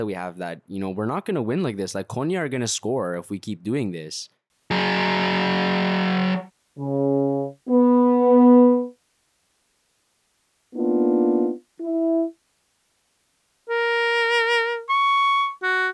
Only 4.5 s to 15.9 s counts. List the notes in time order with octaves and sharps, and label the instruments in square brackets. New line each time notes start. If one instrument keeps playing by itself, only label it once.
[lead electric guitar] F#3 G#4
[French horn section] C#3
B3
A#3 B3 D4 D#4 F4
E4
[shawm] A#4
C#6
F#4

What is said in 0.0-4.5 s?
that we have that, you know, we're not going to win like this. Like, Konya are going to score if we keep doing this,